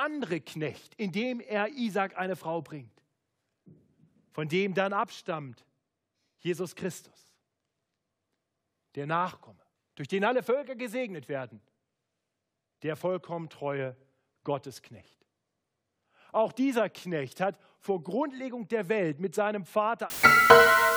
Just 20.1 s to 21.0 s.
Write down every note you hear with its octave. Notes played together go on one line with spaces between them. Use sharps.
E6 F6 B6 C#7
A#4 E5 C6 E6 F#6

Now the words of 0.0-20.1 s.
andere Knecht, indem er Isaak eine Frau bringt, von dem dann abstammt Jesus Christus, der Nachkomme, durch den alle Völker gesegnet werden, der vollkommen treue Gottesknecht. Auch dieser Knecht hat vor Grundlegung der Welt mit seinem Vater